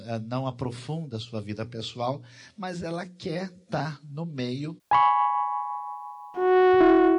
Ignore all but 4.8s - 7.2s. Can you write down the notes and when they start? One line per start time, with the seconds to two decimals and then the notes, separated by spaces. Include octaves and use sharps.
4.91 G#5 B5 C#6
6.40 F#4
6.81 E4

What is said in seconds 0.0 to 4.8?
eh, não aprofunda a sua vida pessoal, mas ela quer estar no meio